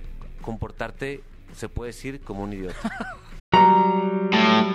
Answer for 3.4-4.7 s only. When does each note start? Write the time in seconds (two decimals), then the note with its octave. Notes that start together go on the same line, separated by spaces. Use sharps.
3.54 F#3 G3 A#5
4.33 A2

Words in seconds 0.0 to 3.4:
comportarte, se puede decir, como un idiota.